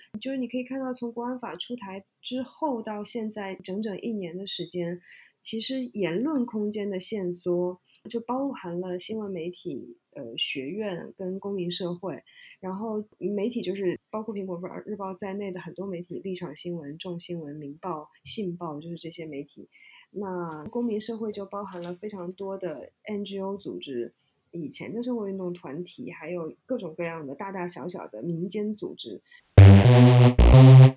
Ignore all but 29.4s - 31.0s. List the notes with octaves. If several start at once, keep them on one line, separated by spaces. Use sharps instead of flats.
G2
B2
A#1
C3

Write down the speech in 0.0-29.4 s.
就是你可以看到，从国安法出台之后到现在整整一年的时间，其实言论空间的限缩就包含了新闻媒体、呃学院跟公民社会，然后媒体就是包括苹果日报在内的很多媒体，立场新闻、众新闻、明报、信报，就是这些媒体。那公民社会就包含了非常多的 NGO 组织。以前的社会运动团体，还有各种各样的大大小小的民间组织，